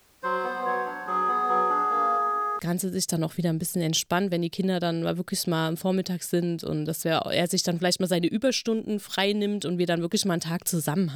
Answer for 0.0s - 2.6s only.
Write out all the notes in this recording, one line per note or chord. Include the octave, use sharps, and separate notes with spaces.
F#3 C5
B3
F#3 C#5
D4
F#3 G#4
B3
F#3
D4
A#3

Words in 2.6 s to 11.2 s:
Ganze sich dann auch wieder ein bisschen entspannt, wenn die Kinder dann mal wirklich mal am Vormittag sind und dass wir, er sich dann vielleicht mal seine Überstunden frei nimmt und wir dann wirklich mal einen Tag zusammen